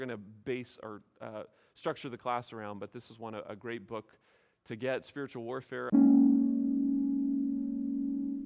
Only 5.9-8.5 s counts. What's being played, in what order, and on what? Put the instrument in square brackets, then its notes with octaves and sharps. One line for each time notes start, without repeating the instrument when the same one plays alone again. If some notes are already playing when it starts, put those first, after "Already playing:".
[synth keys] G#3 A#3 C#4 D#4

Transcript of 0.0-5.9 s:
going to base or uh, structure the class around, but this is one a great book to get spiritual warfare,